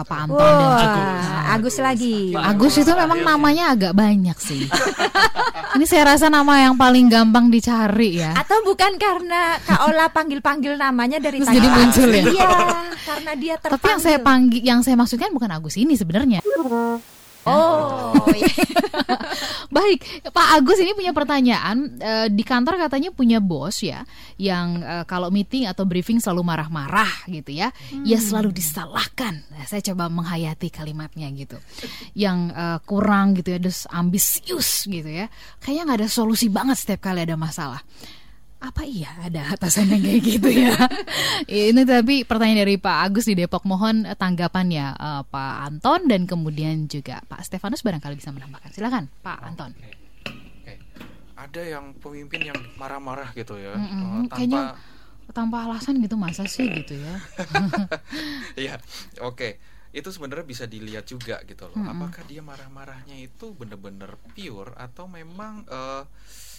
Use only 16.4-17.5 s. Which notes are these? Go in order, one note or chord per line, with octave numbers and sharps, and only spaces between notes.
G#4
C#5
E4
C4
A#3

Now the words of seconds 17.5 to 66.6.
Oh, iya. Baik, Pak Agus ini punya pertanyaan uh, di kantor katanya punya bos ya yang uh, kalau meeting atau briefing selalu selalu marah-marah gitu ya. Hmm. Ya selalu disalahkan. Nah, saya coba menghayati kalimatnya gitu. Yang uh, kurang gitu ya, terus ambisius gitu ya. Kayaknya nggak ada solusi banget setiap kali ada masalah apa iya ada atasan yang kayak gitu ya ini tapi pertanyaan dari Pak Agus di Depok mohon tanggapannya uh, Pak Anton dan kemudian juga Pak Stefanus barangkali bisa menambahkan silakan Pak Anton okay. Okay. ada yang pemimpin yang marah-marah gitu ya mm -hmm. uh, tanpa Kayaknya tanpa alasan gitu masa sih gitu ya Iya oke okay. itu sebenarnya bisa dilihat juga gitu loh hmm. apakah dia marah-marahnya itu bener-bener pure atau memang uh,